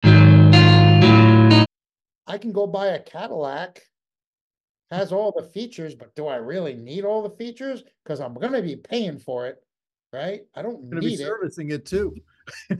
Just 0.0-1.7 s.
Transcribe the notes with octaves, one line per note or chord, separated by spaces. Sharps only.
G#2 D#3 F#3
F4
A2 F#3
D#4